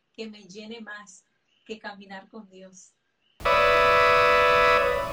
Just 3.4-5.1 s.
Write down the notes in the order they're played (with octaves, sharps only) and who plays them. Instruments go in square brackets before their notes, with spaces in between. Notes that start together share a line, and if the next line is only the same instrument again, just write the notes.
[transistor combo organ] B4 C#5 D5 E5 D#6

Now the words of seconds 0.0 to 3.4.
que me llene más que caminar con Dios.